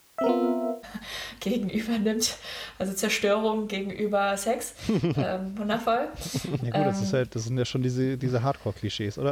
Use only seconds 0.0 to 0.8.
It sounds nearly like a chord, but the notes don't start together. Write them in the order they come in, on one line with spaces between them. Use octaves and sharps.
E5 C4 A#4 B3 F4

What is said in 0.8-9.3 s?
gegenüber nimmt. Also Zerstörung gegenüber Sex. ähm, wundervoll. Ja gut, das ist ähm, halt, das sind ja schon diese, diese Hardcore-Klischees, oder?